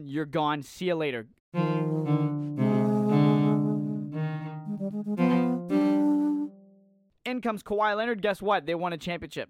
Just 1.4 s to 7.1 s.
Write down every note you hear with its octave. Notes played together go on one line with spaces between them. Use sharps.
D#3 F3
D3
C3 G#3
D3
D#3
G#3
G3
G#3
G#3
F3 B3
G3 D4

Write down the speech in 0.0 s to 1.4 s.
You're gone. See you later.